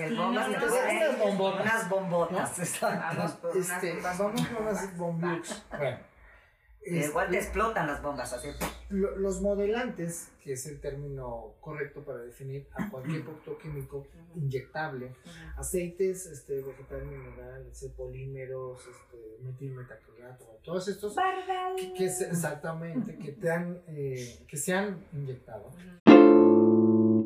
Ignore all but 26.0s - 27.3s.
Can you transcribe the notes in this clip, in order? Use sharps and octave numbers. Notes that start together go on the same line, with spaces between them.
A2 D4 F4 A4 C5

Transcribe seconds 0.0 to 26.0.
El bombas No, te no, ponen unas bombotas. Unas bombotas, Vamos exacto. por unas Este, bombas. vamos bomblux. Bueno. Igual te explotan las bombas, así. lo- los modelantes, que es el término correcto para definir a cualquier producto químico inyectable, aceites, este, vegetal, mineral, polímeros, este, metilmetacrilato, todos estos que, que es exactamente que te han, eh, que se han inyectado,